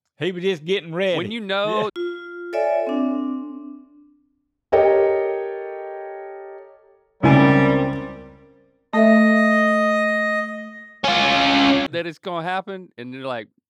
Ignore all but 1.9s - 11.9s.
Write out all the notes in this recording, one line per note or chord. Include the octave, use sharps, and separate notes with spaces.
F4
A4 C#5 D5 E5 G#5
C4 D4
G4 A4 A#4 C#5 D#5 G5
C#2 G3 C4 E4 A#4 G#5
A3 A4 D#5 E5
C#4 F4